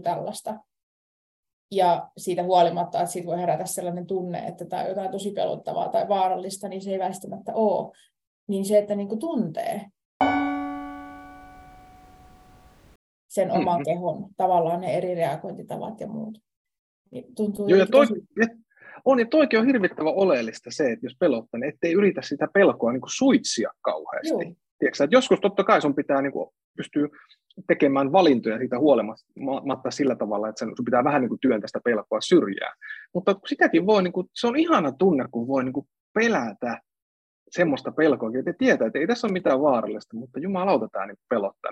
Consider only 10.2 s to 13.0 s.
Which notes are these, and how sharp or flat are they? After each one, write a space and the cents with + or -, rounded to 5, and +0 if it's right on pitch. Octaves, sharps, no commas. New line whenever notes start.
C#4 +45 F#5 +0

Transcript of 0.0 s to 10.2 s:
tällaista. Ja siitä huolimatta, että siitä voi herätä sellainen tunne, että tämä on jotain tosi pelottavaa tai vaarallista, niin se ei väistämättä ole. Niin se, että niin kuin tuntee